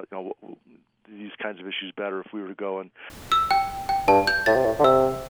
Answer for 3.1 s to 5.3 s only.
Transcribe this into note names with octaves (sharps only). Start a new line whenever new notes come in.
E6
G5
G5
G2 A5
G6
A2 A6
C3
A2
D3
C3 E6